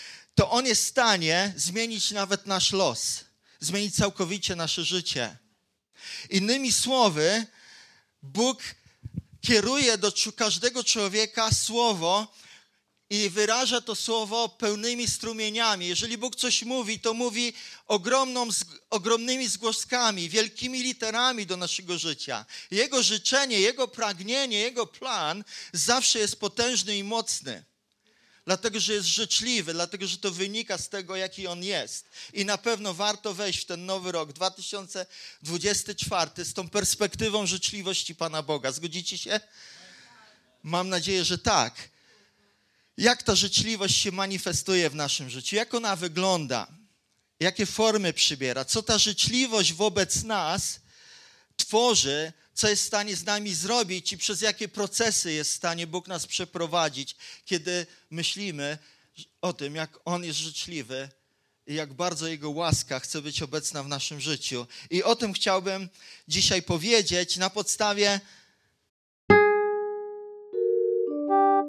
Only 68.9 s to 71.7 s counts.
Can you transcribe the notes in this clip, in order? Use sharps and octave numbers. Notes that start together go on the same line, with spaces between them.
G#4
F#4 A4 A#4
D4 D5
G4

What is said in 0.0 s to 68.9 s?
to On jest w stanie zmienić nawet nasz los, zmienić całkowicie nasze życie. Innymi słowy, Bóg kieruje do każdego człowieka słowo, i wyraża to słowo pełnymi strumieniami. Jeżeli Bóg coś mówi, to mówi ogromną, ogromnymi zgłoskami, wielkimi literami do naszego życia. Jego życzenie, Jego pragnienie, Jego plan zawsze jest potężny i mocny. Dlatego, że jest życzliwy, dlatego, że to wynika z tego, jaki On jest. I na pewno warto wejść w ten nowy rok 2024 z tą perspektywą życzliwości Pana Boga. Zgodzicie się? Mam nadzieję, że tak jak ta życzliwość się manifestuje w naszym życiu, jak ona wygląda, jakie formy przybiera, co ta życzliwość wobec nas tworzy, co jest w stanie z nami zrobić i przez jakie procesy jest w stanie Bóg nas przeprowadzić, kiedy myślimy o tym, jak On jest życzliwy i jak bardzo Jego łaska chce być obecna w naszym życiu. I o tym chciałbym dzisiaj powiedzieć na podstawie